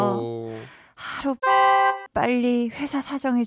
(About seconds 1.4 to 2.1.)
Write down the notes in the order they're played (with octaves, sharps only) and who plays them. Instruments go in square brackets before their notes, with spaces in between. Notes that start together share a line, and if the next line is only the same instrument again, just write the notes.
[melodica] C5
G4
B5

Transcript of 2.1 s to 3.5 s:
빨리 회사 사정이